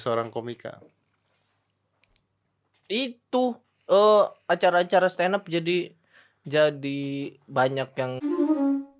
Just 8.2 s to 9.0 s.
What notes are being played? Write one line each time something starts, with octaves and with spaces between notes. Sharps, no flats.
D4
F4
D4
D#4
C#4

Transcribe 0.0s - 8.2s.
seorang komika? Itu eh acara-acara stand up jadi jadi banyak yang